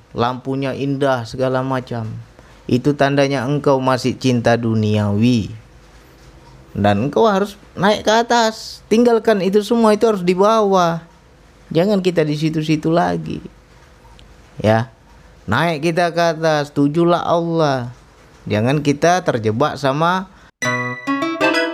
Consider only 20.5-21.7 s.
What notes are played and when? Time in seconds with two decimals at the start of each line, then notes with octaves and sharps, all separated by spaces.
20.62 B2 B3 B6
21.07 C#4
21.22 E4
21.41 D#4 E4 G4 C5 A5
21.54 B4 E5 G#6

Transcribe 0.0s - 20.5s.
lampunya indah segala macam. Itu tandanya engkau masih cinta duniawi. Dan engkau harus naik ke atas. Tinggalkan itu semua itu harus di bawah. Jangan kita di situ-situ lagi ya. Naik kita ke atas. Tujulah Allah. Jangan kita terjebak sama